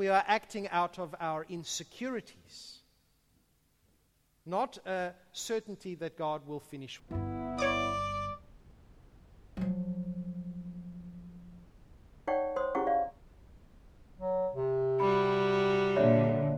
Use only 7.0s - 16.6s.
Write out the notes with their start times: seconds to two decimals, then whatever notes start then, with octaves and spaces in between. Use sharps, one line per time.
7.11 G1 G2 B3 E4
7.58 C#5 D5 D6 D#6
9.57 F3 F#3
12.27 D#4 C#5 D5 F#5 G5 C#6
12.56 C5 C#5 C6 D#6
12.75 C#4 E4 G4 G#4 F#5 C#6
12.87 D5 F5
14.19 F#3
14.54 C3
15.00 G3 F#4 B5
15.96 A#2 D3 C#5 D5 E5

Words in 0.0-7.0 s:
we are acting out of our insecurities, not a certainty that God will finish